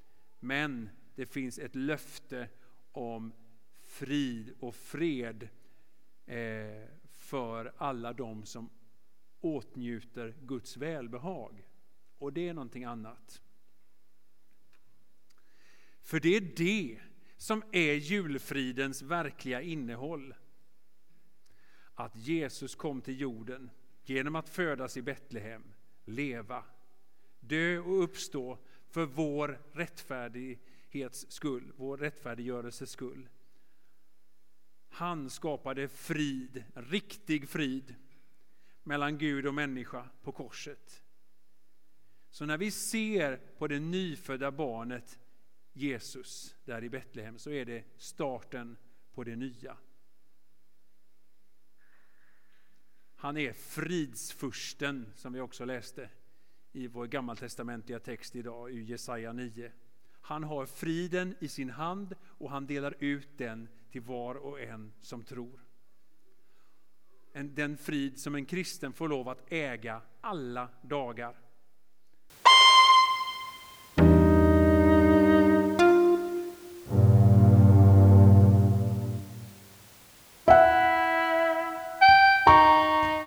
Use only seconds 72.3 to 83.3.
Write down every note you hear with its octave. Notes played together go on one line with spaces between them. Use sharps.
C6
E2 G2 D#4
F4
G2 A#2
E4 E5 F#5
G5
D#4 A#5 C#6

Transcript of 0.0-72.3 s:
Men det finns ett löfte om frid och fred eh, för alla de som åtnjuter Guds välbehag. Och det är någonting annat. För det är det som är julfridens verkliga innehåll att Jesus kom till jorden genom att födas i Betlehem, leva, dö och uppstå för vår rättfärdighets skull, vår rättfärdiggörelses skull. Han skapade frid, riktig frid, mellan Gud och människa på korset. Så när vi ser på det nyfödda barnet Jesus där i Betlehem så är det starten på det nya. Han är fridsfursten som vi också läste i vår gammaltestamentliga text idag i Jesaja 9. Han har friden i sin hand och han delar ut den till var och en som tror. Den frid som en kristen får lov att äga alla dagar.